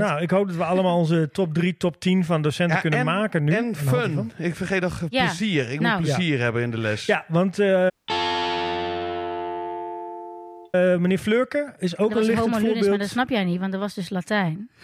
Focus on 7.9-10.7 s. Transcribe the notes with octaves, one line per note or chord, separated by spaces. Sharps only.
F4 A4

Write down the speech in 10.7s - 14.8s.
meneer Flurke is ook dat een homo ludens, maar voorbeeld. dat snap jij niet, want dat was dus Latijn.